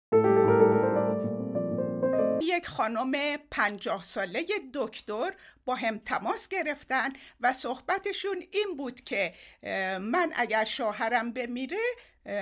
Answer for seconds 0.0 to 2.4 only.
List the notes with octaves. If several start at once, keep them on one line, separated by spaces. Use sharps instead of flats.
A2 A4
G3 G4
A4
A2 A#4
G3 A4
G3 A#4
C5
G3 D5
A3
A#2
C4
F3 D5
A#2
C5
C4
C4 C5
D#5
A3 D5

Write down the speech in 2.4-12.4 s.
یک خانم پنجاه ساله دکتر با هم تماس گرفتن و صحبتشون این بود که من اگر شوهرم بمیره